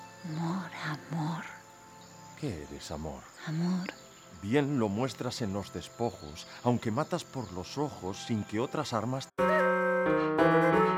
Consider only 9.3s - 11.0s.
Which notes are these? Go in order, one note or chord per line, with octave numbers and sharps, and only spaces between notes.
F#3 C5
D#5
C5
D#3
E3 C5
B4
C5
F#3 A4